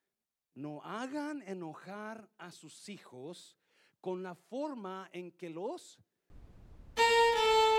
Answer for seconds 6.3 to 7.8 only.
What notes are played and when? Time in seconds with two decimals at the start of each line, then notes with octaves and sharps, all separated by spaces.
6.97 A#4
7.34 A4